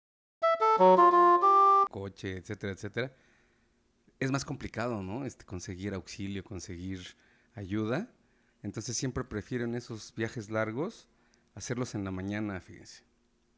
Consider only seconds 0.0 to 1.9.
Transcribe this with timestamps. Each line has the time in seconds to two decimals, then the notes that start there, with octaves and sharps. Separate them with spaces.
0.43 E5
0.61 A4
0.79 F#3
0.98 F4
1.12 F4
1.42 G4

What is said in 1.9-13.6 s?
coche, etcétera, etcétera, es más complicado, ¿no? Este, conseguir auxilio, conseguir ayuda. Entonces siempre prefiero en esos viajes largos hacerlos en la mañana, fíjense.